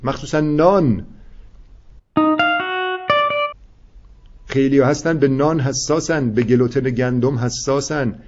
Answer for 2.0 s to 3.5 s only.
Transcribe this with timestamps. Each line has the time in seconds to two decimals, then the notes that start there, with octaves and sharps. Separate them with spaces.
2.17 D#4
2.39 F5
2.60 F#4
3.10 D5
3.30 D5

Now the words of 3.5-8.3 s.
خیلی هستن به نان حساسن به گلوتن گندم حساسن.